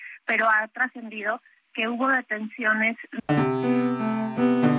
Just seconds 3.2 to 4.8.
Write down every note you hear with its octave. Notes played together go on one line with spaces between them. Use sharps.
D3
C3
B3
A3
C3 B3
B2 D3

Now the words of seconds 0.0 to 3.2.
pero ha trascendido que hubo detenciones